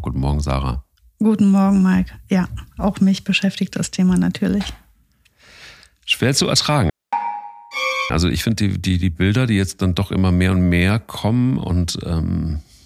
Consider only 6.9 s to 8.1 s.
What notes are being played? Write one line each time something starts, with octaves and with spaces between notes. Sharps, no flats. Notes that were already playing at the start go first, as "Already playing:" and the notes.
G#5 A#5
C5 C#6 D6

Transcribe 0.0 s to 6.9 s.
Guten Morgen, Sarah. Guten Morgen, Mike. Ja, auch mich beschäftigt das Thema natürlich. Schwer zu ertragen.